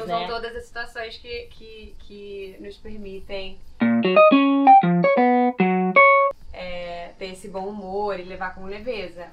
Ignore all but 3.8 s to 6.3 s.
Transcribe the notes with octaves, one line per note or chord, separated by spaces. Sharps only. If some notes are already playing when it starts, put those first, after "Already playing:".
A#2
F#3
D#5
C#4
G5
F3
C#5
B3
F#3
C#5